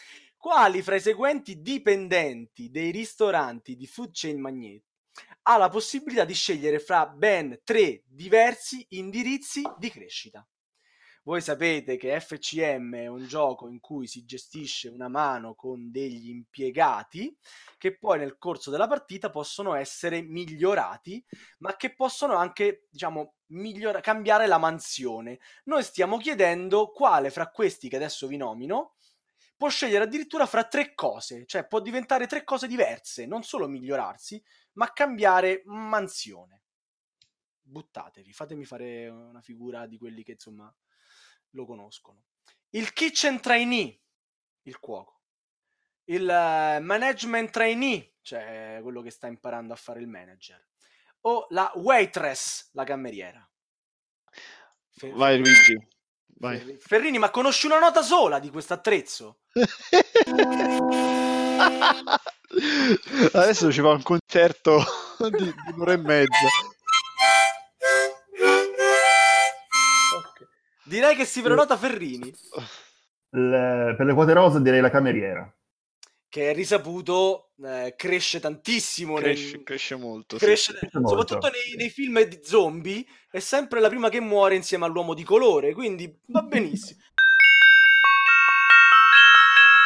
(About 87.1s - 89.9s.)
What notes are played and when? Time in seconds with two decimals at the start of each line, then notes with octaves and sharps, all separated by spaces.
87.18 G6
87.40 C#7 F7
87.62 G6
87.84 C#7 F7
88.04 C#6
88.26 F6 A#6 E7
88.49 C#6
88.70 F6 A#6 E7
88.92 E6
89.13 G#6 E7 G7
89.35 E6
89.56 G#6 E7 G7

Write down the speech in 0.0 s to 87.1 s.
quali fra i seguenti dipendenti dei ristoranti di Food Chain Magnet ha la possibilità di scegliere fra ben tre diversi indirizzi di crescita? Voi sapete che FCM è un gioco in cui si gestisce una mano con degli impiegati che poi nel corso della partita possono essere migliorati, ma che possono anche, diciamo, migliora- cambiare la mansione. Noi stiamo chiedendo quale fra questi che adesso vi nomino può scegliere addirittura fra tre cose, cioè può diventare tre cose diverse, non solo migliorarsi, ma cambiare mansione. Buttatevi, fatemi fare una figura di quelli che insomma lo conoscono. Il kitchen trainee, il cuoco. Il uh, management trainee, cioè quello che sta imparando a fare il manager. O la waitress, la cameriera. Vai Luigi. Vai. Ferrini, ma conosci una nota sola di questo attrezzo? Adesso ci fa un concerto di, di un'ora e mezza. Okay. Direi che si prenota Ferrini. Le, per le quote rosa direi la cameriera che è risaputo eh, cresce tantissimo. Cresce, nel... cresce molto. Cresce, sì. cresce soprattutto molto. Nei, nei, film di zombie è sempre la prima che muore insieme all'uomo di colore, quindi va benissimo.